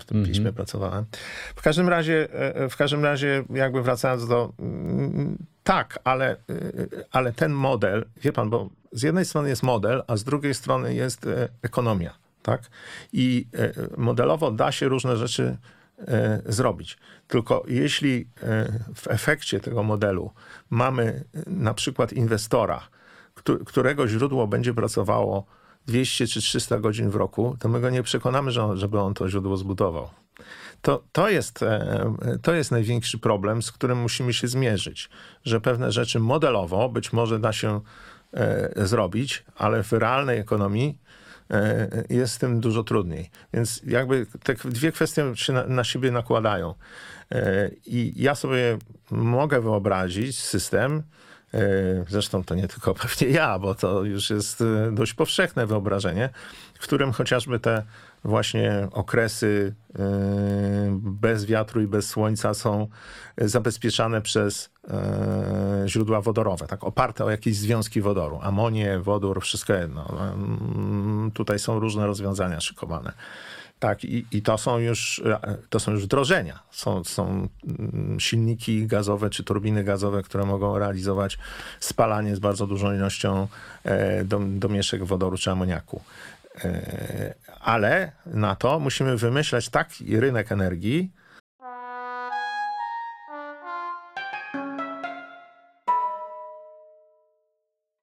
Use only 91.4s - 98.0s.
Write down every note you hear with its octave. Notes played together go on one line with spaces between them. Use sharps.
B3
G#5
A#5
D4
F4
G5
G#5
C#4
E5
F5
A4 D#5 B5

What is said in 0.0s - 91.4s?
w tym mm -hmm. piśmie pracowałem. W każdym razie, e, w każdym razie, jakby wracając do. Tak, ale, e, ale ten model, wie pan, bo z jednej strony jest model, a z drugiej strony jest e, ekonomia, tak? I modelowo da się różne rzeczy zrobić. Tylko jeśli w efekcie tego modelu mamy na przykład inwestora, którego źródło będzie pracowało 200 czy 300 godzin w roku, to my go nie przekonamy, że żeby on to źródło zbudował. To, to, jest, e, to jest największy problem, z którym musimy się zmierzyć, że pewne rzeczy modelowo być może da się e, zrobić, ale w realnej ekonomii e, jest z tym dużo trudniej. Więc jakby te dwie kwestie się na, na siebie nakładają. I ja sobie mogę wyobrazić system, E, zresztą to nie tylko pewnie ja, bo to już jest e, dość powszechne wyobrażenie, w którym chociażby te właśnie okresy e, bez wiatru i bez słońca są zabezpieczane przez źródła wodorowe, tak oparte o jakieś związki wodoru. Amonię, wodór, wszystko jedno. Tutaj są różne rozwiązania szykowane. Tak, i, i to, są już, to są już wdrożenia. Są, są mm, silniki gazowe czy turbiny gazowe, które mogą realizować spalanie z bardzo dużą ilością e, domieszek wodoru czy amoniaku. E, ale na to musimy wymyślać taki rynek energii,